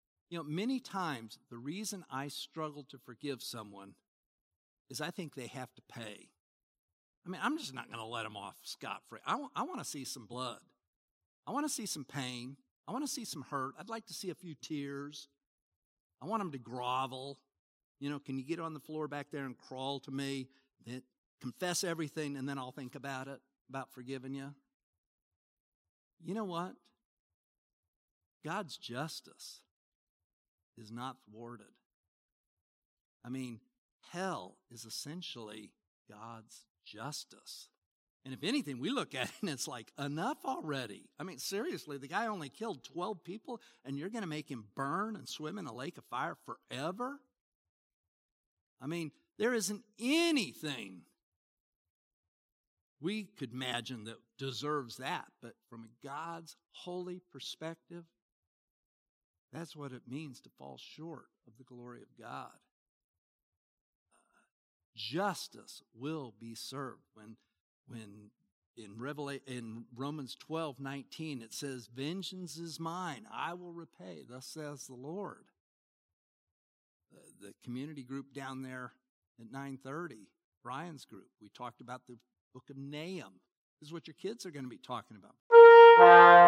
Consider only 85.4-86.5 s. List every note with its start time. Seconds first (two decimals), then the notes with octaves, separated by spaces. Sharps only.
85.53 A#4
86.00 F3